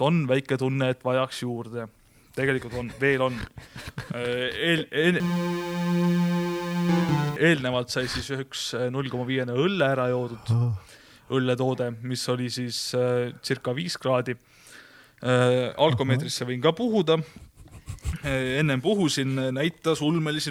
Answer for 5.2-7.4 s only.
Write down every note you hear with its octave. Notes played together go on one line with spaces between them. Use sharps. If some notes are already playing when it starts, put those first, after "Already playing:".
Already playing: F3
E3
D3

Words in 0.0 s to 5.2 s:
on väike tunne, et vajaks juurde. tegelikult on, veel on. eel, eel,